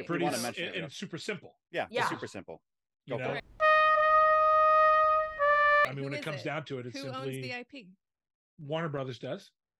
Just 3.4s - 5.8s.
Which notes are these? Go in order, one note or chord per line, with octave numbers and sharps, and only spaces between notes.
D#5
D#5
D5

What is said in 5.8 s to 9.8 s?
I mean, Who when it comes it? down to it, it's Who simply owns the IP? Warner Brothers does.